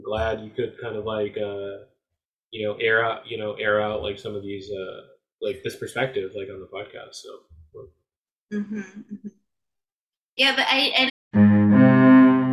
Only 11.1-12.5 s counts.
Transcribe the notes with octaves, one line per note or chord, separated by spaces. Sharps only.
G#2
C3